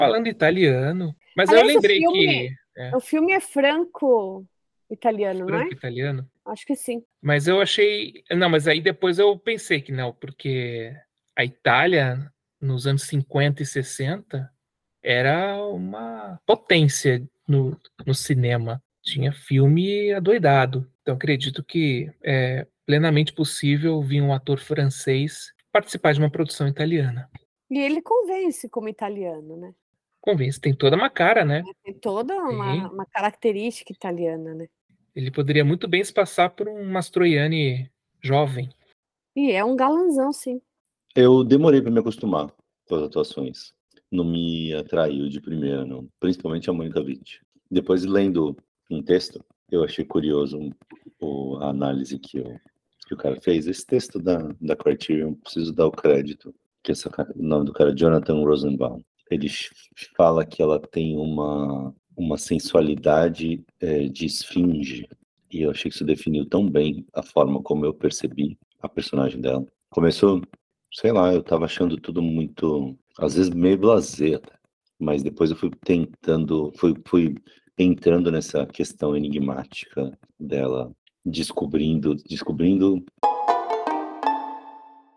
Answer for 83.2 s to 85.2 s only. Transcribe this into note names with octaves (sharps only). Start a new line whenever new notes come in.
B4 G#5
F4 G4 B4
A4 F5
D#4 G4
C#4 A5